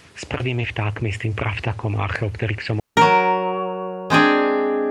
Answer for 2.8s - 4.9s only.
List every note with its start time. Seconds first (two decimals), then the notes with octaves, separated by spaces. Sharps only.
2.97 F#3 A#4
4.10 G#3 C4 D4 G#4